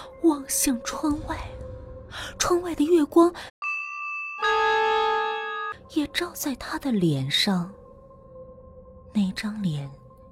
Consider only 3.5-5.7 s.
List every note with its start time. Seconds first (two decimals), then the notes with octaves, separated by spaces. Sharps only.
3.62 D6 E7
4.43 A4 G#5 D#6 G6 G#6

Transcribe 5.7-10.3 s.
也照在他的脸上，那张脸